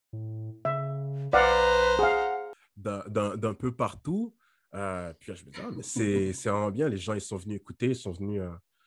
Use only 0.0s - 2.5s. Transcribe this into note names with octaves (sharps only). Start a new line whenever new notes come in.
A2
C#3 E5
B1 B4 C5 D5 F5 F#5 A#5
G#4 F5 F#5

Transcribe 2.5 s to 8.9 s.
euh, d'un peu partout. puis je me disais, ah, mais c'est vraiment bien. Les gens, ils sont venus écouter, ils sont venus